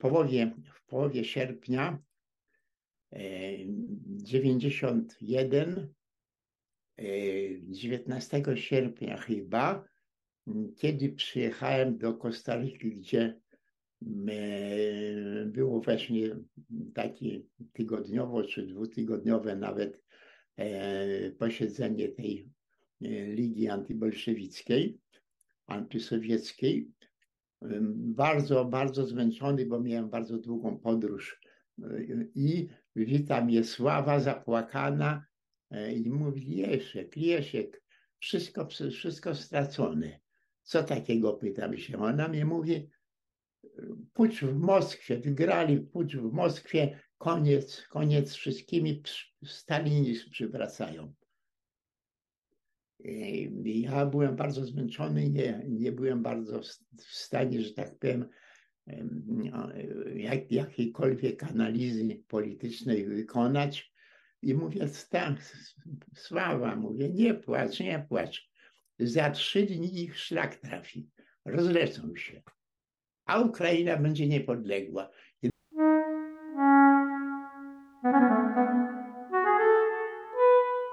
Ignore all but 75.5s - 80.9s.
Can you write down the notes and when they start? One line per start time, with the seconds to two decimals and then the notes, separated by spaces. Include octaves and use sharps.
75.74 D#4
76.51 C#4
78.04 B3
78.13 C#4
78.20 B3
78.30 A3
78.56 B3
79.32 F#4
79.46 G#4
79.59 A4
80.36 B4